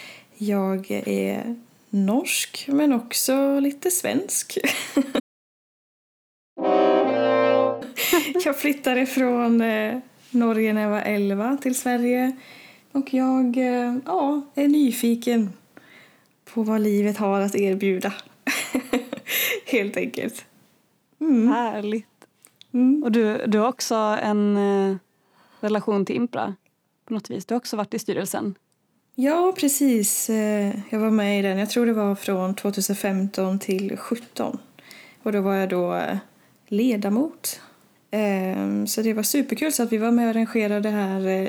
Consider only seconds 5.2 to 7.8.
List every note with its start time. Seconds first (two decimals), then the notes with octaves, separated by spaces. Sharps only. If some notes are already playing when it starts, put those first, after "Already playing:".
6.58 F#3 G3 C4 D#4 E4
7.02 A#2 C4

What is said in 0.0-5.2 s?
Jag är norsk men också lite svensk.